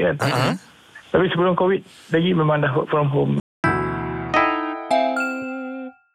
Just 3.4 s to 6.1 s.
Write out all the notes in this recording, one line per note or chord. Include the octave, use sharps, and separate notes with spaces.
D2 B2 E3 E4 G6
D#4 E4 A4 D#5 F#5 G5
C4 E5 F5 G#5
F6 E7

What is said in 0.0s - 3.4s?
kan. Uh-huh. Tapi sebelum COVID lagi memang dah work from home.